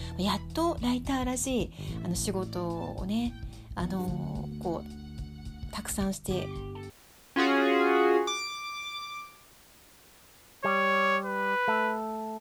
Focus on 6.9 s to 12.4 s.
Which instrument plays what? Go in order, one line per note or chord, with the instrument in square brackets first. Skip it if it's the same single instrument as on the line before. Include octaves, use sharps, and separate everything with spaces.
[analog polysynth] C#4 F4 F#4 G#4
D6
[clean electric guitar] G3 [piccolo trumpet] C#5
[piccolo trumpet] B4
[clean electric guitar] A3